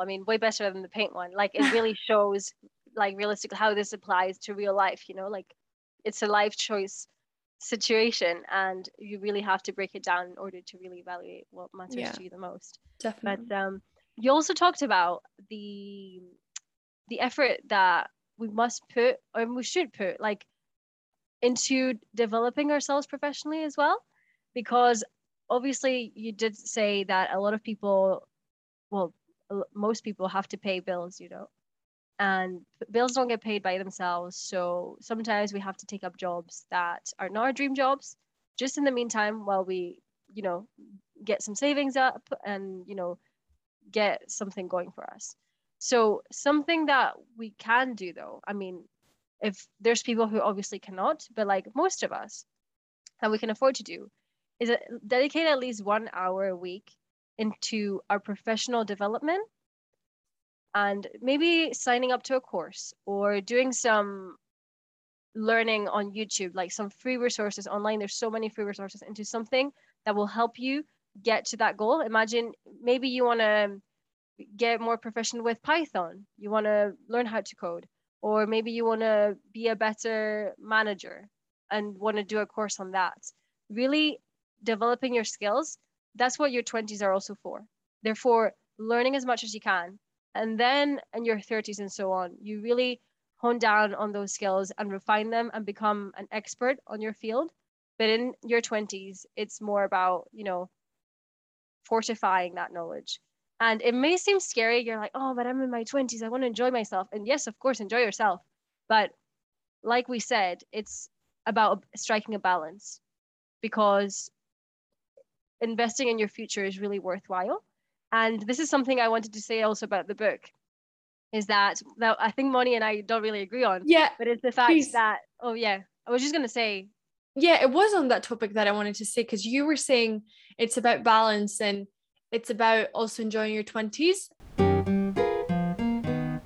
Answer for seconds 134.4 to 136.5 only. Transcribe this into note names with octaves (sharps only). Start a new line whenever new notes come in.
F#2 D#3 C#4 G4
G3
F4 G#4 A#4 B4
F3
A#3
D#3 B3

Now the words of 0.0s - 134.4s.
I mean, way better than the paint one. Like it really shows, like realistically, how this applies to real life. You know, like it's a life choice situation, and you really have to break it down in order to really evaluate what matters Yeah. to you the most. definitely. But um, you also talked about the the effort that we must put or we should put like into developing ourselves professionally as well. Because obviously you did say that a lot of people well most people have to pay bills you know. And bills don't get paid by themselves. So sometimes we have to take up jobs that are not our dream jobs. Just in the meantime while we you know get some savings up and you know get something going for us so something that we can do though i mean if there's people who obviously cannot but like most of us that we can afford to do is uh, dedicate at least one hour a week into our professional development and maybe signing up to a course or doing some learning on YouTube, like some free resources online. There's so many free resources into something that will help you get to that goal. Imagine maybe you want to get more proficient with Python. You want to learn how to code, or maybe you want to be a better manager and want to do a course on that. Really developing your skills. That's what your 20s are also for. They're for learning as much as you can. And then in your 30s and so on, you really hone down on those skills and refine them and become an expert on your field. But in your 20s, it's more about, you know, fortifying that knowledge. And it may seem scary. You're like, oh, but I'm in my 20s. I want to enjoy myself. And yes, of course, enjoy yourself. But like we said, it's about striking a balance because investing in your future is really worthwhile. And this is something I wanted to say also about the book is that that I think Moni and I don't really agree on, yeah, but it's the fact please. that oh yeah, I was just gonna say yeah, it was on that topic that I wanted to say because you were saying it's about balance and it's about also enjoying your 20s.